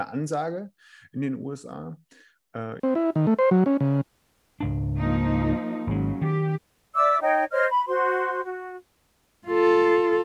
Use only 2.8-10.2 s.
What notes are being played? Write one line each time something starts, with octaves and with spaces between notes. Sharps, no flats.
C4
E4
D#3
A3
C5
F#3
C#4
C#3
C#2 G#2 D4
F3 A#3 D#4
G#1 C#3 F#3 G#3
D#3 G4
D5 E5 D6 E6
D#4 C#5 D#5 G5
C5 C#5 D#5 F6
B5
F#4 C5 C6
F#4
F4 A4